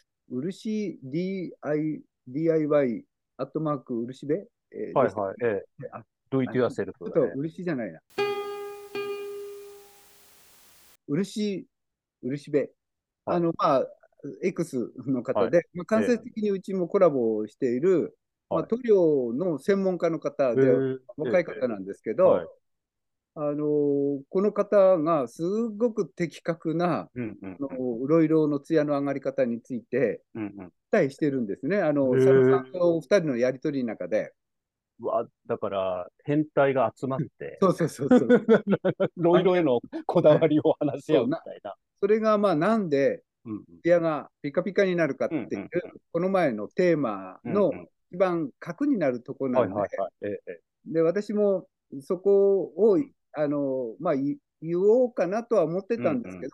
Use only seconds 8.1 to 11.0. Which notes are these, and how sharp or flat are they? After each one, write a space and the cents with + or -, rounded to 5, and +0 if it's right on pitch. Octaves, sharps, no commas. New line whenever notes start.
G#4 -35
G#4 -45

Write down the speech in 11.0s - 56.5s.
漆、漆部。はいあの、まあ、X の方で、まあ、間接的にうちもコラボをしている、まあ、はい塗料の専門家の方で、若い方なんですけど、はいあのこの方がすごく的確な、うんうんあのロイロの艶の上がり方について。期待してるんですね。あの、佐野さんとお二人のやりとりの中で。うわ、だから、変態が集まって、そうそうそうそう。ロイロへのこだわりを話し合うみたいな。それが、まあ、なんで、うんうん。艶がピカピカになるかっていう、うんうんこの前のテーマの一番核になるところなはいので、で、私もそこを、あの、まあ、い言おうかなとは思ってたんですけど、うんうん。